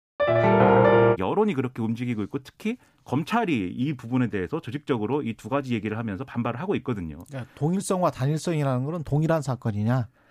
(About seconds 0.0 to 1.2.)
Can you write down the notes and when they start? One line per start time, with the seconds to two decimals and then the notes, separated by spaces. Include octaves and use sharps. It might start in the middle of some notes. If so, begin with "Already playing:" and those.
0.20 D5
0.27 A#2 E5
0.35 D5
0.43 G3 A4
0.51 A#4
0.60 C2 C5
0.68 A#4
0.76 C2 C5
0.84 D5
0.92 A#2 A#4